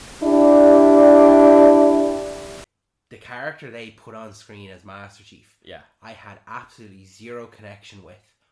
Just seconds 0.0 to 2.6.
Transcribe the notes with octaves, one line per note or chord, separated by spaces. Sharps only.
D4 E4 G4 D5